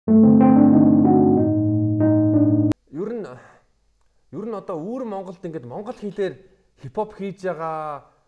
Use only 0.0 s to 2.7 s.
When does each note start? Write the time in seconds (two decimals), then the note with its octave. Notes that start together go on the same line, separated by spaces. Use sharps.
0.07 G2 A3
0.23 D3 C4
0.40 D3 C4
0.56 G2 D4
0.72 D3 D#4
0.89 G2
1.04 D3 F#4
1.21 G2
1.37 A2 D#4
1.53 A2
1.68 A2
1.85 A2
2.00 A2 D#4
2.17 A2
2.33 A2 D4
2.49 A2